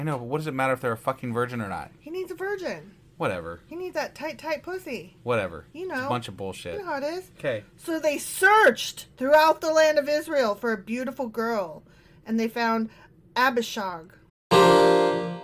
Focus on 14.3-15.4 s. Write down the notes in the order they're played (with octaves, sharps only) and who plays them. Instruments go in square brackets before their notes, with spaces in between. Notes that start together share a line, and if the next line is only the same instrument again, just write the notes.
[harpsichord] F3 A#3 D4 G4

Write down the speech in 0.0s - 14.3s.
I know, but what does it matter if they're a fucking virgin or not? He needs a virgin. Whatever. He needs that tight, tight pussy. Whatever. You It's know. a bunch of bullshit. You know how it is. Okay. So they searched throughout the land of Israel for a beautiful girl, and they found Abishag